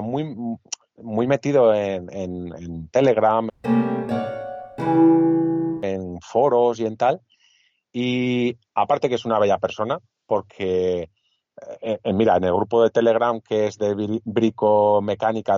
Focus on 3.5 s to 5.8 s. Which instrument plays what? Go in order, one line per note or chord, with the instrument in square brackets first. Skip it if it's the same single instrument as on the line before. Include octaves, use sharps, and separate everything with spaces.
[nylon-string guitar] C3 G3 A3 A#3 C4 C#4
C#5 D5 F5 F#5
C#3 E3 G3